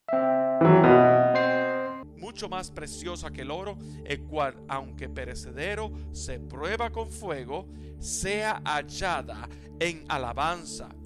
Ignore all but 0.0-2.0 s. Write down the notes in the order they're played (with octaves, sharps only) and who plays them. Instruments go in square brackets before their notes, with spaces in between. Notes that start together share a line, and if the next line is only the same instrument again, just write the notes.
[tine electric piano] C4 E5
[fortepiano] E3 F#3
B2
[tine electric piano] C4 C5 C7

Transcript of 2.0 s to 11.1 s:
mucho más preciosa que el oro, el cual, aunque perecedero, se prueba con fuego, sea hallada en alabanza,